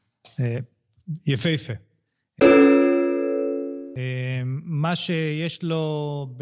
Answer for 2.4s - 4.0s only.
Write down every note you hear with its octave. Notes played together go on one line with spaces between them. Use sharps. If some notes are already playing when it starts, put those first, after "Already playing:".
C#4 F4 A4 B4 C#5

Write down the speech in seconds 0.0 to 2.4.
ויפהפה.